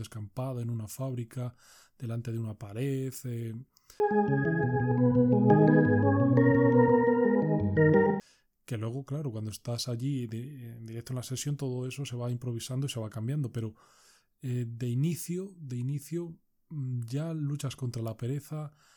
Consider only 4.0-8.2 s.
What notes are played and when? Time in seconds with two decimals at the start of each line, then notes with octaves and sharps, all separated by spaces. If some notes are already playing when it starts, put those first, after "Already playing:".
Already playing: G#4
4.11 G#3
4.28 C#3
4.45 E3
4.63 B2
4.80 B2
4.98 B3
5.15 B2
5.32 G#3
5.50 D#3 G#4
5.68 B3 G#4
5.85 G#2
6.03 C#4
6.20 B2
6.37 C#4 A#4
6.55 B2
6.72 B3
6.89 B3
7.07 B3
7.25 G#3
7.42 D#3
7.60 G2
7.77 D#3 A#4
7.94 G3 A#4